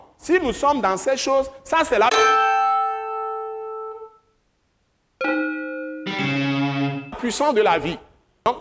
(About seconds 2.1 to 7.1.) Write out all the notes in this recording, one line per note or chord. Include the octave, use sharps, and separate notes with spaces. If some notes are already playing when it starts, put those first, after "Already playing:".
A4 G5
D#4 C5
G3
C#3 E7